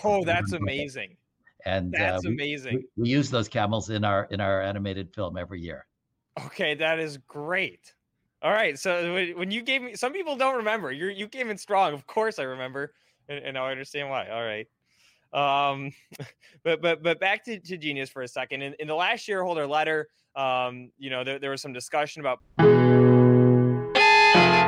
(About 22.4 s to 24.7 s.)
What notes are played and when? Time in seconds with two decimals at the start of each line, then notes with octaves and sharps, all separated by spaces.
22.59 B2 E3 G#3
23.95 G#4 A5
24.33 F1 F3 F#7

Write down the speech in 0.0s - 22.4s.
Oh, that's amazing! And that's we, amazing. We, we, use those camels in our in our animated film every year. Okay, that is great. All right, so when you gave me, some people don't remember. You you came in strong. Of course, I remember, and, and I understand why. All right. Um, but but but back to, to Genius for a second. In, in the last shareholder letter, um, you know, there, there was some discussion about